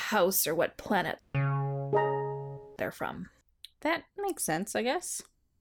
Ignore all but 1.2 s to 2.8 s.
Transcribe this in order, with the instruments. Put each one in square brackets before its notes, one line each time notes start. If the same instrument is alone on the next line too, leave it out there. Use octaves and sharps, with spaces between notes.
[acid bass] C#3
[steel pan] G#4 D#5 A#5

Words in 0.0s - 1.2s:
house or what planet